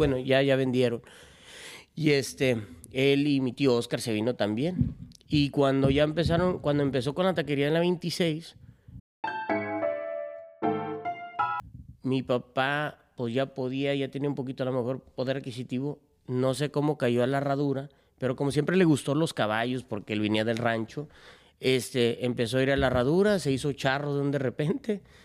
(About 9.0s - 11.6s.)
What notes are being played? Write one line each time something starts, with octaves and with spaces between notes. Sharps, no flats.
A5 G6
G#2 G#4 E5 G#6 B6 C#7
D5 E5
G#2 D#3 A3 A4 F5 G5
F5
G#5 B5 E6 F6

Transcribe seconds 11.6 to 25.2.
mi papá pues ya podía, ya tenía un poquito a lo mejor poder adquisitivo. No sé cómo cayó a la herradura, pero como siempre le gustó los caballos porque él venía del rancho, este, empezó a ir a la herradura, se hizo charro de un de repente.